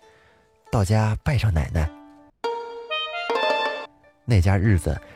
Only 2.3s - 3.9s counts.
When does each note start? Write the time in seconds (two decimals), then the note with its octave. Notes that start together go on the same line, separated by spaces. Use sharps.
2.44 A#4
2.90 D#5
3.12 F5
3.30 A#4
3.35 C5 A5
3.43 D#5
3.50 D5
3.65 D5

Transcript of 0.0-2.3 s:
到家拜上奶奶，